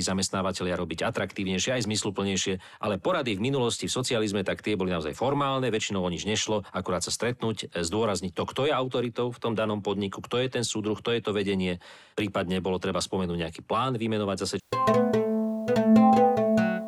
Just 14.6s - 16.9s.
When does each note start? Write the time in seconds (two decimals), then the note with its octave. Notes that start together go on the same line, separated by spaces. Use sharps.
14.73 C4
14.87 A3
14.94 B3
15.13 A3
15.68 B3
15.76 A3
15.96 C4
16.13 C4
16.16 B3
16.37 A3
16.57 F#3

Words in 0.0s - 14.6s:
zamestnávateľia robiť atraktívnejšie, aj zmysluplnejšie. Ale porady v minulosti v socializme, tak tie boli naozaj formálne, väčšinou o nič nešlo, akurát sa stretnúť, e, zdôrazniť to, kto je autoritou v tom danom podniku, kto je ten súdruh, kto je to vedenie, prípadne bolo treba spomenúť nejaký plán, vymenovať zase,